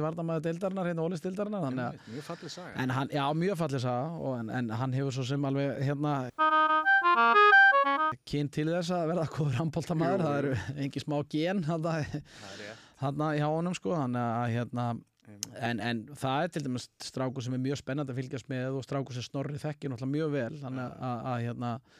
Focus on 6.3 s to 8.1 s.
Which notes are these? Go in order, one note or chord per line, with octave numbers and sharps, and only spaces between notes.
D#4
D#4
D#4
G5
F4
A#3
G#4
G5
C#5
C#4
D#4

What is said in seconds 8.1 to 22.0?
kyn til þess að verða góður handbóltamaður Jú. það eru engi smá gen hann það rétt. hjá honum sko hann að hérna. En, en það er til dæmis strákur sem er mjög spennandi að fylgjast með og strákur sem snorri þekki náttúrulega mjög vel. Þannig að, að, að hérna,